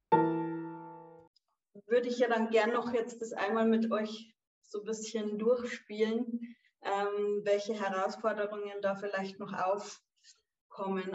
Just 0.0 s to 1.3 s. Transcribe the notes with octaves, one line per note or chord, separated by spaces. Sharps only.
E3 A#4 A5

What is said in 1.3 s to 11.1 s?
würde ich ja dann gern noch jetzt das einmal mit euch so ein bisschen durchspielen, ähm, welche Herausforderungen da vielleicht noch aufkommen.